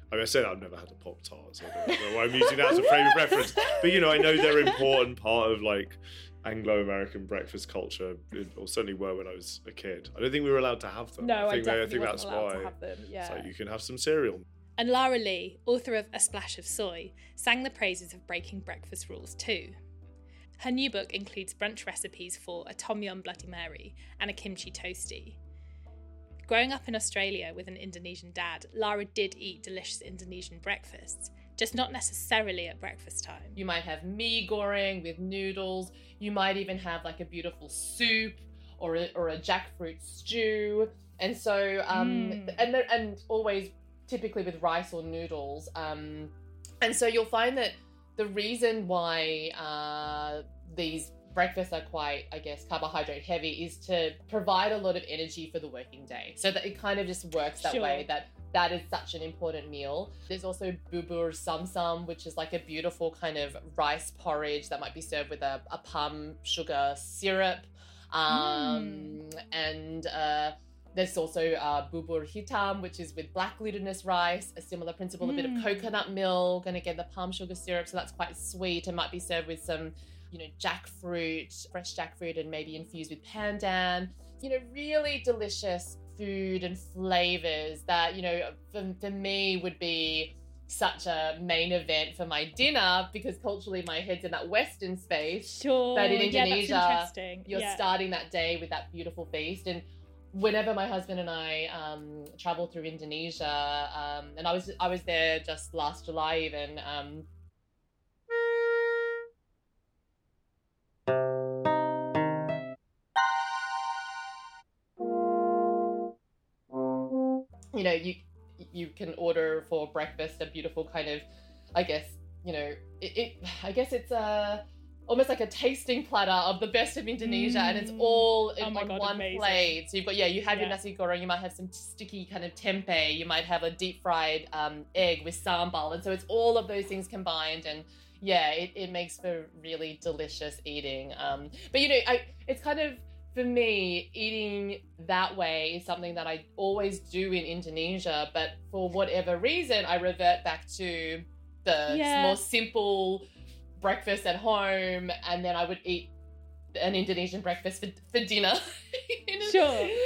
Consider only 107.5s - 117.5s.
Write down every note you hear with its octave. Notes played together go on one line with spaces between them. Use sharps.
A#4
C3
D#4
D#3
E5
G5 A#5 C6 F#6
G#3 A#3 F4
C3
C4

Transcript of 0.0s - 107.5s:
I mean, I said I've never had a pop tart, so I don't know why I'm using that as a frame of reference. But you know, I know they're an important part of like Anglo-American breakfast culture, or certainly were when I was a kid. I don't think we were allowed to have them. No, I think, they- definitely think that's why. to have them. It's Yeah. like you can have some cereal. And Lara Lee, author of A Splash of Soy, sang the praises of breaking breakfast rules too. Her new book includes brunch recipes for a Tom Yum Bloody Mary and a kimchi toasty. Growing up in Australia with an Indonesian dad, Lara did eat delicious Indonesian breakfasts, just not necessarily at breakfast time. You might have mee goreng with noodles. You might even have like a beautiful soup or a, or a jackfruit stew. And so, um, Mm. and and always typically with rice or noodles. Um, and so you'll find that the reason why uh, these breakfasts are quite, I guess, carbohydrate heavy, is to provide a lot of energy for the working day. So that it kind of just works that Sure. way that that is such an important meal. There's also bubur sumsum, which is like a beautiful kind of rice porridge that might be served with a, a palm sugar syrup. Um, And uh, there's also uh, bubur hitam, which is with black glutinous rice, a similar principle, a bit of Mm. coconut milk, and again the palm sugar syrup. So that's quite sweet and might be served with some, you know, jackfruit, fresh jackfruit, and maybe infused with pandan. You know, really delicious food and flavors that, you know, for, for me would be such a main event for my dinner because culturally my head's in that Western space Sure. But in yeah, Indonesia, interesting. you're yeah. starting that day with that beautiful feast and whenever my husband and I um, travel through Indonesia um, and I was I was there just last July even um,